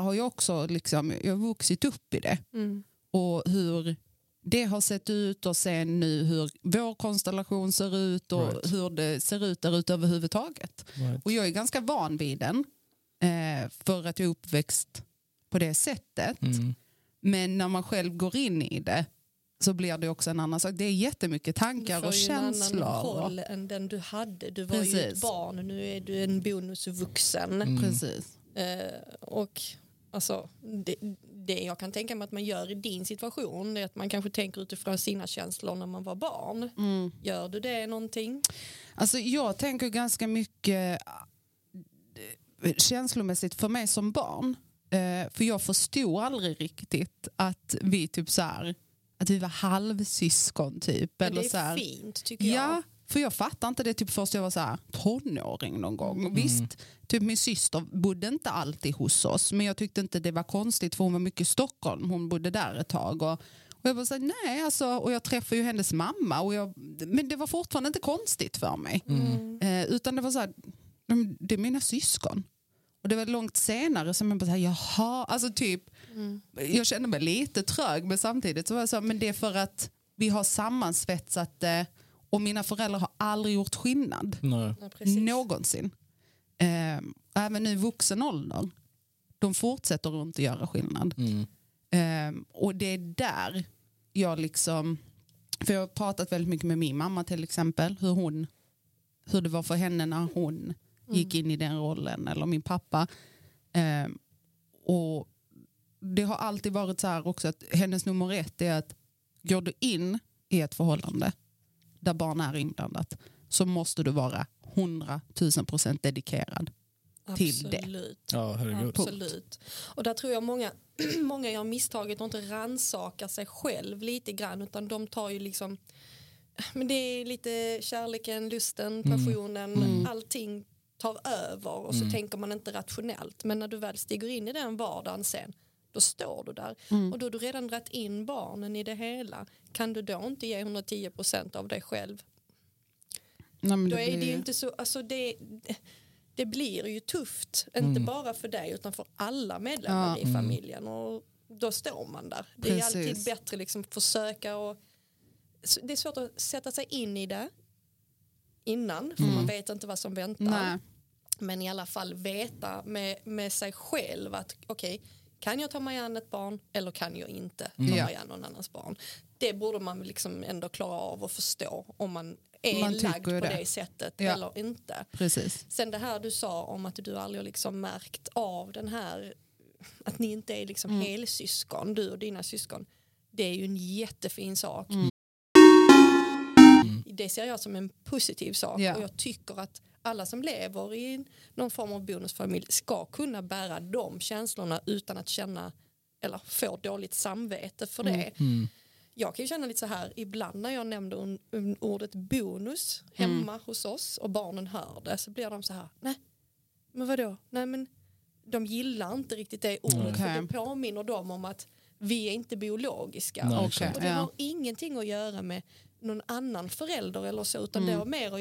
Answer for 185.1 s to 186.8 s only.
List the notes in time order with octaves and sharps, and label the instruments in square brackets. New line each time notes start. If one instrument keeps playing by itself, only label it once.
[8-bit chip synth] D#4 F#4
C#4 F4
C4 D#4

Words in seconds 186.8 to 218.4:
Det ser jag som en positiv sak Mm. Ja. och jag tycker att alla som lever i någon form av bonusfamilj ska kunna bära de känslorna utan att känna eller få dåligt samvete för det. Jag kan ju känna lite så här ibland när jag nämner un- un- ordet bonus hemma hos oss och barnen hör det så blir de så här, nej men vadå, nej men de gillar inte riktigt det ordet för Okej. det påminner dem om att vi är inte biologiska. Nej, och exakt. det Ja. har ingenting att göra med någon annan förälder eller så utan det har mer att